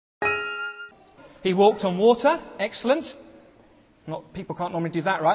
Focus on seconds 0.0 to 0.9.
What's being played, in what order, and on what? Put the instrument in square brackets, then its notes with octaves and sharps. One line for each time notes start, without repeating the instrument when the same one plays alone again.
[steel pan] G#4 [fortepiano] G#5 E6 [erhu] F6 [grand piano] A#6 D#7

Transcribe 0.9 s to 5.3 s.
He walked on water. Excellent. Not, people can't normally do that, right?